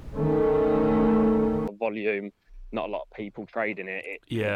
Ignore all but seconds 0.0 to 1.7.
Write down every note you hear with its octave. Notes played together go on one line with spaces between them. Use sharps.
D#3 A3 C#4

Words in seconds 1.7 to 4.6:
of volume, not a lot of people trading it. It Yeah.